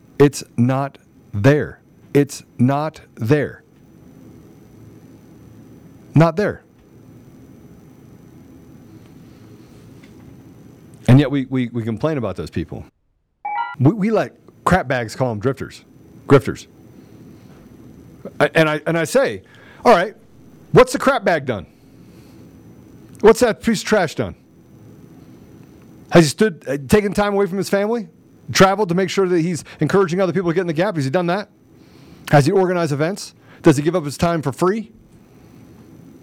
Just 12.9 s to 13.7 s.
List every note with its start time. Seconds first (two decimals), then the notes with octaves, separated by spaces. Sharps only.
13.45 G#5
13.55 A#5 B5 F6 B6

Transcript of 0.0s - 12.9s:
It's not there. It's not there. Not there. And yet we, we, we complain about those people.